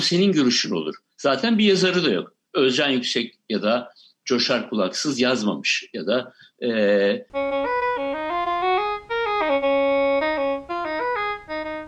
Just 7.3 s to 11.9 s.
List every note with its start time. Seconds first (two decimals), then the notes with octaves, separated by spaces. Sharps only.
7.34 C#4
7.51 C#4
7.66 B4
7.82 B4
7.98 C#4
8.14 D#4
8.31 F4
8.47 F4
8.62 F#4
8.78 G#4
9.10 A#4
9.26 G#4
9.42 D#4
9.49 C#4
9.63 C#4
10.21 D#4
10.38 C#4
10.70 F4
10.85 D#4
11.01 B4
11.16 G#4
11.49 D#4
11.65 D#4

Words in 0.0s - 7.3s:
senin görüşün olur. Zaten bir yazarı da yok. Özcan Yüksek ya da Coşar Kulaksız yazmamış ya da e,